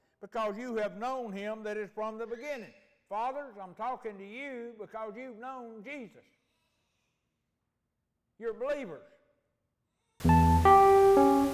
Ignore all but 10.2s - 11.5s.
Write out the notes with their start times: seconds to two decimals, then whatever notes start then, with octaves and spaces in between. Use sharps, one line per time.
10.25 E2 A5
10.65 G4
11.17 C#4